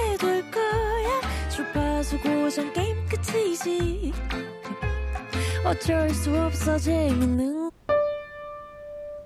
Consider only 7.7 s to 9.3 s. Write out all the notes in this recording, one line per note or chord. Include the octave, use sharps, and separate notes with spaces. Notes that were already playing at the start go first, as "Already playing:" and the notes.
D5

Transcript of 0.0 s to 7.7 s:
될 거야. 주파수 고정 게임 끝이지. 어쩔 수 없어 재밌는